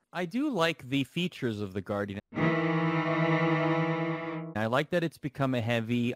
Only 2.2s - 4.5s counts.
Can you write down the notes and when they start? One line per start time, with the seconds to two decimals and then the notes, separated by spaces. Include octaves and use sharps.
2.34 D#3 E3